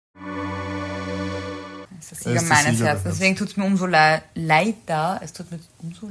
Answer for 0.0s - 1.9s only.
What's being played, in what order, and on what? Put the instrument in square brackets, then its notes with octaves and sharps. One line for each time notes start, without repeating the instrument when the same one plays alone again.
[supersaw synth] F#2 D4 B4 D5 C#6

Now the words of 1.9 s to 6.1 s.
Er ist der Sieger ist meines Sieger Herzens. Deswegen tut es mir umso le leider, es tut mir umso